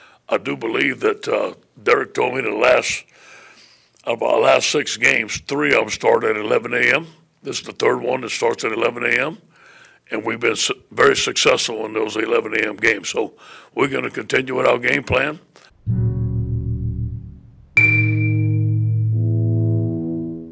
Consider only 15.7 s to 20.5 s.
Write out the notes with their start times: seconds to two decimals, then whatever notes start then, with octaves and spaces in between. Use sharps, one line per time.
15.86 D1 A#2 C#3 F#3
17.77 A2 D#3 D7
19.12 E2